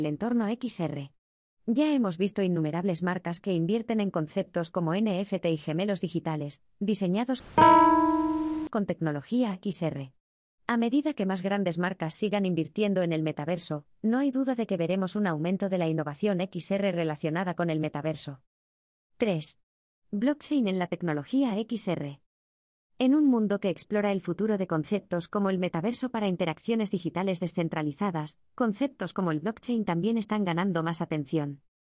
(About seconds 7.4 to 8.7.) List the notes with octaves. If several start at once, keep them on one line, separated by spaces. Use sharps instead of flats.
D#4 E4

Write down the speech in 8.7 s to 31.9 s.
con tecnología XR. A medida que más grandes marcas sigan invirtiendo en el metaverso, no hay duda de que veremos un aumento de la innovación XR relacionada con el metaverso. 3. Blockchain en la tecnología XR. En un mundo que explora el futuro de conceptos como el metaverso para interacciones digitales descentralizadas, conceptos como el blockchain también están ganando más atención.